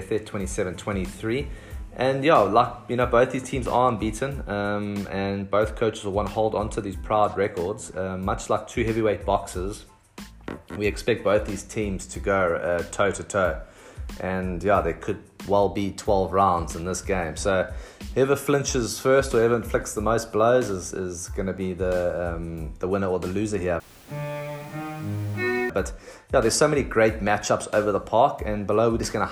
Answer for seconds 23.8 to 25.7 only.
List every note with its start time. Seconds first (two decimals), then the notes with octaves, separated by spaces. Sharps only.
24.09 D3
24.69 D#3
25.02 G#2
25.36 B3 F#4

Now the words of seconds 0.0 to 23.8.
27-23. And yeah, like you know, both these teams are unbeaten, um, and both coaches will want to hold on to these proud records. Uh, much like two heavyweight boxers, we expect both these teams to go toe to toe, and yeah, there could well be 12 rounds in this game. So whoever flinches first or whoever inflicts the most blows is, is going to be the um, the winner or the loser here.